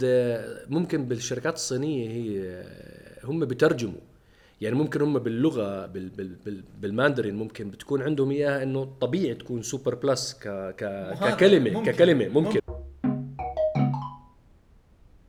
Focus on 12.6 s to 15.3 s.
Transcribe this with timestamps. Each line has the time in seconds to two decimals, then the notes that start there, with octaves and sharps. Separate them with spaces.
12.68 C#2
13.04 C#3 G#3 B3
13.39 C#2 F#5
13.57 D#5
13.75 C#3 G#3 B3 F#5
13.94 G#5
14.02 B5